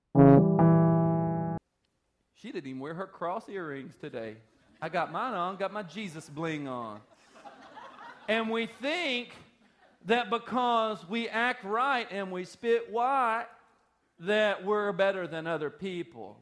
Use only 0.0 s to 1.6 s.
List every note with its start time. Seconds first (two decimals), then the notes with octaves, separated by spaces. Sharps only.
0.15 C#3 E3
0.37 G3
0.59 E3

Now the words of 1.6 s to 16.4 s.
She didn't even wear her cross earrings today. I got mine on, got my Jesus bling on. and we think that because we act right and we spit white, that we're better than other people.